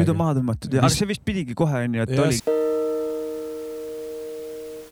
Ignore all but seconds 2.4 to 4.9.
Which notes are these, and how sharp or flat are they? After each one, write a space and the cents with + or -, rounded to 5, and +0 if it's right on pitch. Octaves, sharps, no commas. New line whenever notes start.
D#4 +0 A#4 +0 D#5 +0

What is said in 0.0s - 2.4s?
nüüd on maha tõmmatud ja, aga see vist pidigi kohe onju, et ja, oligi.